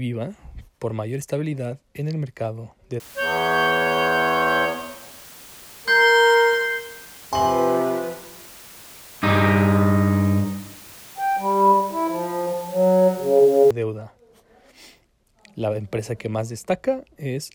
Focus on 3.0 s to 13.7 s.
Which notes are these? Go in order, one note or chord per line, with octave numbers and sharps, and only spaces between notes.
E2 C#5 G6
A#4 C6 G6
C3 F3 B4 G#5 C6 F#7
G2 D#4
G5
G3
E4
F3
F#3
C#3
C#3